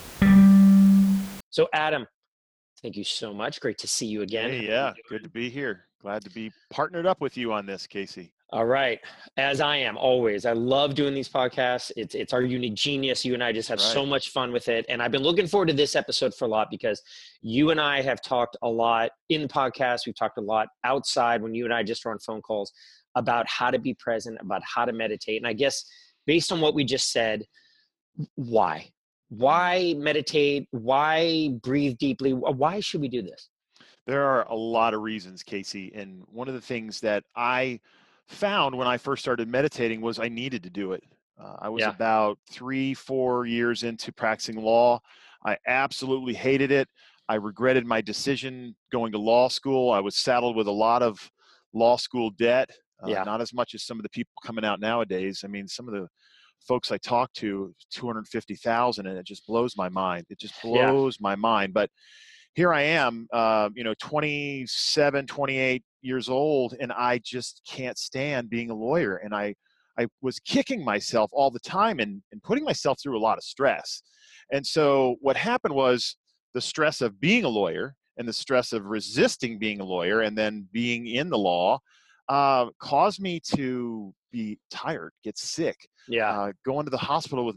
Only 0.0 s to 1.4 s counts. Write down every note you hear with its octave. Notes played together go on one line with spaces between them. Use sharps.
G3